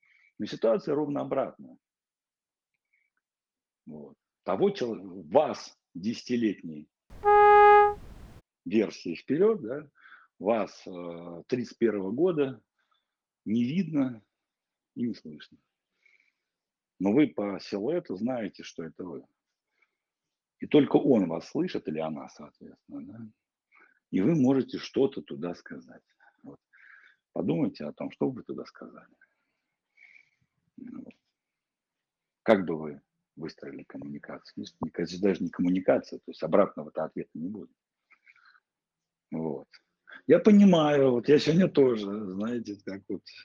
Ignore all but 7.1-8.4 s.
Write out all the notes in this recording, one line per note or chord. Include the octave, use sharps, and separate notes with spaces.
G#4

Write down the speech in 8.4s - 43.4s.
версии вперед, да, вас э, 31 года не видно и не слышно. Но вы по силуэту знаете, что это вы. И только он вас слышит, или она, соответственно. Да? И вы можете что-то туда сказать. Вот. Подумайте о том, что вы туда сказали. Вот. Как бы вы выстроили коммуникацию? Здесь даже не коммуникация, то есть обратного-то ответа не будет. Вот. Я понимаю, вот я сегодня тоже, знаете, как вот